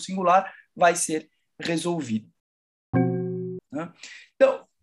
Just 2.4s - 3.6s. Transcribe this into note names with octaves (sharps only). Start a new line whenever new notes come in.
B2 F3 C4 F#4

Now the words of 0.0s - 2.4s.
singular vai ser resolvido.